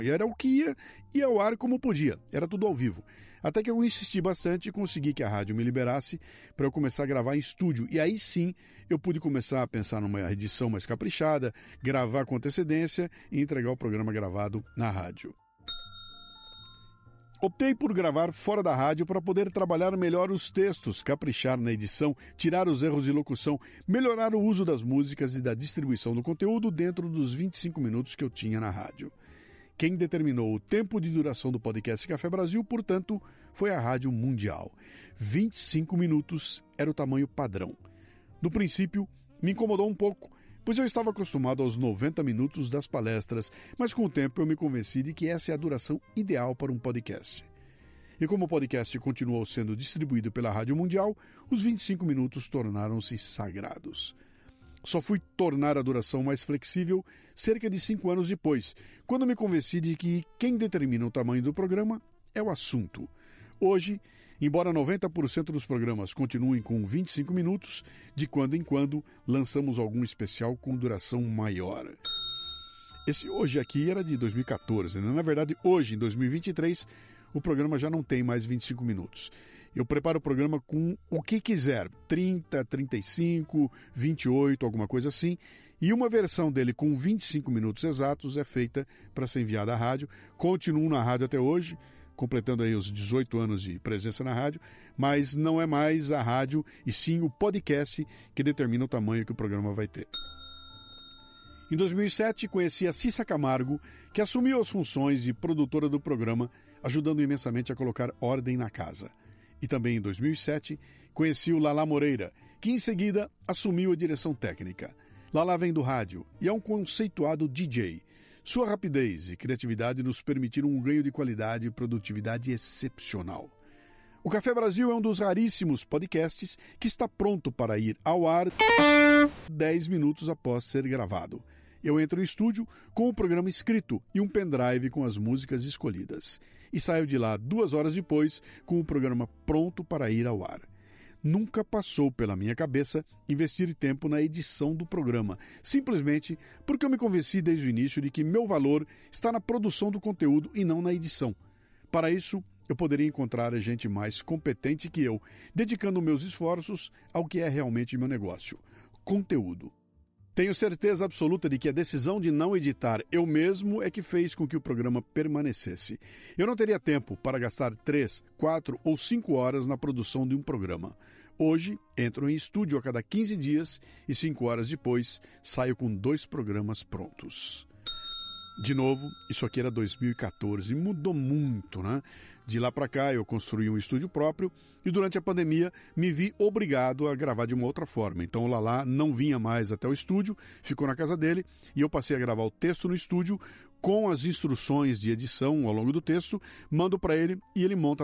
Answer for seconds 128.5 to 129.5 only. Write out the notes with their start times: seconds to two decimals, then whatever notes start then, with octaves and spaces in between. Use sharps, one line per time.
128.61 A4
128.69 A#4
128.78 D4